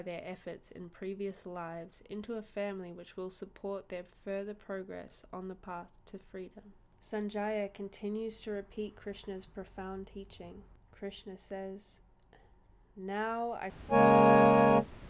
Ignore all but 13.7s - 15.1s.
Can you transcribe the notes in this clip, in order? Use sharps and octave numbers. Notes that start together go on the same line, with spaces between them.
C#3 G#3 A#3 A#4 C#5 G#5